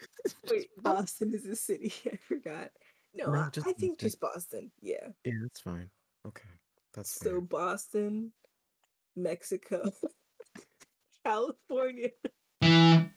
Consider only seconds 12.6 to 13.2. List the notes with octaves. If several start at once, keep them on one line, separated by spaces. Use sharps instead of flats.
E3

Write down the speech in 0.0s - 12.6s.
wait, Boston is a city. I forgot. No, No, I, think just Boston. Yeah. Yeah, that's fine. Okay, that's So fair. Boston, Mexico, California,